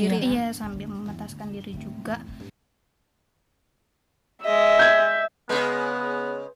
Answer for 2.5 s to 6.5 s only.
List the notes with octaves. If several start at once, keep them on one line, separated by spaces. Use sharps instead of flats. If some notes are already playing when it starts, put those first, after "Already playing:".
G#3 D#5 E5
G6 G#6
C#3 G#3 B3 B4 C6 G6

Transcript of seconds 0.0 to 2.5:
diri ya. iya sambil memantaskan diri juga.